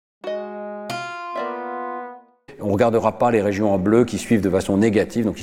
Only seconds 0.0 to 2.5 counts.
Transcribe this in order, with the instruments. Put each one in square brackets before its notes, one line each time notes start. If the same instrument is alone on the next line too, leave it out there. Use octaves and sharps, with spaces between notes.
[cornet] G#3 [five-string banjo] F#4 D#5
[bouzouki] F4
[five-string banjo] A#3 D5 E5 [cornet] B3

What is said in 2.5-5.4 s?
On ne regardera pas les régions en bleu qui suivent de façon négative, donc qui